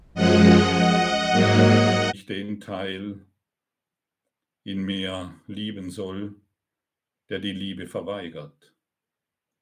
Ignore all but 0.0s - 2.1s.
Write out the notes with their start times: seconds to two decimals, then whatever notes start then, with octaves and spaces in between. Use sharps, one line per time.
0.14 F#2 F3 G#3 D#5 F#5
0.73 D#5 F#5
1.32 G#2 F#3 A#3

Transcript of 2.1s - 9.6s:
ich den Teil in mir lieben soll, der die Liebe verweigert.